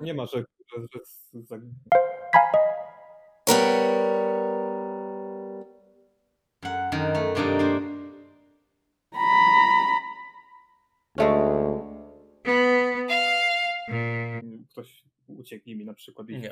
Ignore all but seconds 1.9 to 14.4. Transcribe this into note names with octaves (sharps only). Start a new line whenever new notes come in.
C5 F5
F5 G#5 A#5 B5 G#6 B6
D#5
G3 B3 A#4 C#5
F#2 F#5
F#2 D#3
A3
G2 C3 A#3 D4 D#4 A4
A#3 D4 C5
A#5 B5
D2 G#3 A3 C#4
B3
F5
A#2